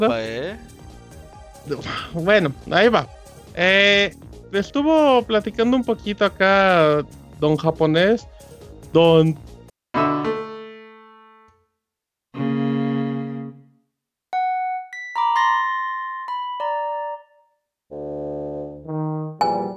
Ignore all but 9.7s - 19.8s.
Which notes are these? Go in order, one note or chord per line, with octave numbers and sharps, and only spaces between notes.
B2 D3 E5 E6
A3
C#3 A#3
F#5
B6
A#5 B5 D6
C6 A6 A#6
B5
D5 A#5
D2
D#3
E2 A#2 F3 G3 G#5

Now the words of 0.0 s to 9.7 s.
sopa, ¿eh? Bueno, ahí va. Eh, estuvo platicando un poquito acá don japonés, don...